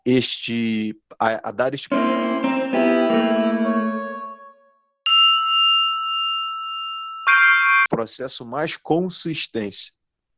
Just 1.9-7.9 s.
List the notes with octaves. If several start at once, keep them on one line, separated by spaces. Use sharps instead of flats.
A#3 C4 C#4 E4 C6
C4 A#5
B3 E4 G4
A3 A#3
C#5
E6 F7
C#6 F6 G6 C7 D7 D#7